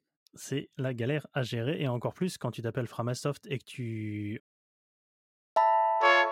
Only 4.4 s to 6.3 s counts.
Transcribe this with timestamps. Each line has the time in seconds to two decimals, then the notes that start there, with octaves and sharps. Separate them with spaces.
5.56 E5 A5 B5
6.01 F4 A4 C#5